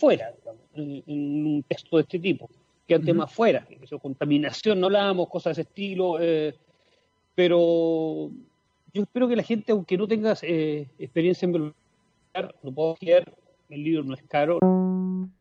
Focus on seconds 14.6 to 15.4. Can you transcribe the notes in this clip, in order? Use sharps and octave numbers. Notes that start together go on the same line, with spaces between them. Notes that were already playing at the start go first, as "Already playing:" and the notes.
F#3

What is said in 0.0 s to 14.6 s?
fuera, en, un texto de este tipo, quedan temas fuera, contaminación, no hablamos, cosas de ese estilo, eh, pero yo espero que la gente, aunque no tenga eh, experiencia en biología, lo pueda leer, el libro no es caro,